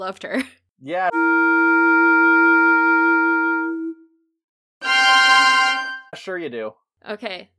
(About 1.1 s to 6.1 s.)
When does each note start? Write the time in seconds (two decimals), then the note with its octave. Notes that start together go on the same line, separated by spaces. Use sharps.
1.13 E4 A#4
4.84 G5 C6 F6 G6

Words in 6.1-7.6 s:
sure you do. Okay,